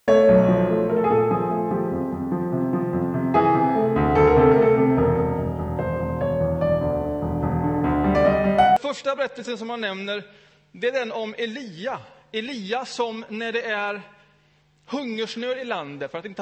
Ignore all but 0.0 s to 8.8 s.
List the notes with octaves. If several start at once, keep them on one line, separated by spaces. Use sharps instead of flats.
A3 C#5
B1
F3
A3
A3 A#4
A4
G#4
A#2 A4
F3 G#4
A3
F3 G4
F2
F2
F3
C3
F3
F2
C3
E3 G#4
C3
A3
D2
D2 A4
A#4
C3 A4
A3 A#4
A4
C3
E1 A#4
E1
E1
E1
E1 C5
E1
E1 C#5
E2
E1 D5
D2
D3
E1
E1
D3
D2
G3
D5
G3 D#5
G3
F#5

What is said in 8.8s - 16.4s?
första berättelsen som han nämner det är den om Elia. Elia som när det är hungersnöd i landet för att det inte